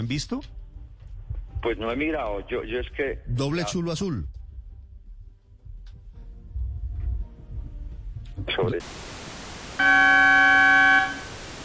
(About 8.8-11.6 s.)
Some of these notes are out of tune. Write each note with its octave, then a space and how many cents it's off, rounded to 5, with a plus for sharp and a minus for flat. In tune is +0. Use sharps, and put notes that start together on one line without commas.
C#4 +10 G5 -40